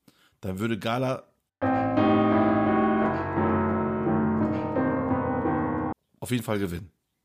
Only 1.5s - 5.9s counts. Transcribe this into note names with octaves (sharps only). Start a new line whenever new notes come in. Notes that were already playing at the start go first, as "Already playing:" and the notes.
A1 C4
A2 G3 D#4
A1 E4
A2 G3 F#4
F#1 E4
F#2 D#3 F#3 A3
F#1
F#2 D#3 F#3 A3
E1 D#4
D#2 D#3 C4
E1 B3
D#2 D#3